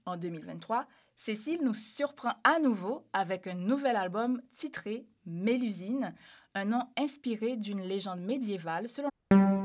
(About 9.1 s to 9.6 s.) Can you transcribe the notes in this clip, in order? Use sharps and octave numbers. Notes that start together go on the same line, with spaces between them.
G3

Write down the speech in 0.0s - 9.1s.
en 2023, Cécile nous surprend à nouveau avec un nouvel album titré Mélusine, un nom inspiré d'une légende médiévale selon